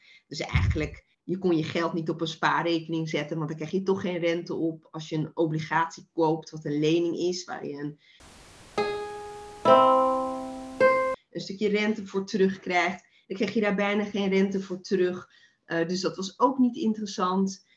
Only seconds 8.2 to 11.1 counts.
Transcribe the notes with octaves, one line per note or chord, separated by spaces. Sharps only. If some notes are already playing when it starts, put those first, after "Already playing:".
G#4
C4 E4
C5